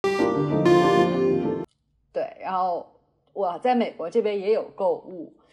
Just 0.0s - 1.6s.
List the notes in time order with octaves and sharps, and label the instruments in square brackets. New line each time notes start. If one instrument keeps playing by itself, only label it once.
[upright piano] G3 [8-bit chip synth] G4
[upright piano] D4 F4 A#4
D3
F3 A3 D#4 A4
[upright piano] F3 [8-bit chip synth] F4
[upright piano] A#3 D4 G4
F3
C4 G4
D#3
A3 D4 A4